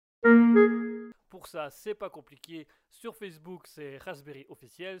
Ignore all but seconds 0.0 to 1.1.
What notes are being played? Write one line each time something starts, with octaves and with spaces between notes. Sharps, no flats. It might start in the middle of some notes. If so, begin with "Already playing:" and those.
A#3 A#4
G#4